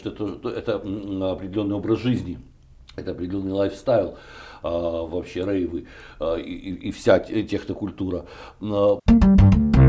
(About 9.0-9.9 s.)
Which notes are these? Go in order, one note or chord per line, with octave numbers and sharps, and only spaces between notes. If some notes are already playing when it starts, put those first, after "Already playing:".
A#3
G3
G2
D2
C2